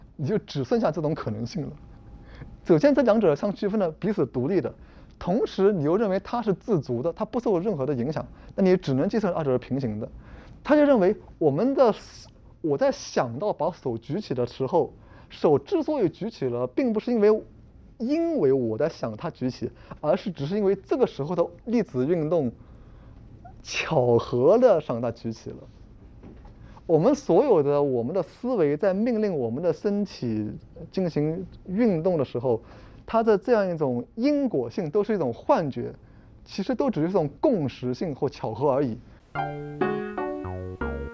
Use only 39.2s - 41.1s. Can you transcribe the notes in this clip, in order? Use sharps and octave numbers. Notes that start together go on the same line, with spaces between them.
D3 F5 G5
G#3 F#4
D4 F#4
F#2
C#2 A#3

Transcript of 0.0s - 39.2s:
你就只剩下这种可能性了。首先，这两者相区分的彼此独立的，同时你又认为它是自足的，它不受任何的影响，那你只能接受二者是平行的。他就认为我们的我在想到把手举起的时候，手之所以举起了，并不是因为因为我在想它举起，而是只是因为这个时候的粒子运动巧合的让它举起了。我们所有的我们的思维在命令我们的身体进行运动的时候，它的这样一种因果性都是一种幻觉，其实都只是一种共识性或巧合而已。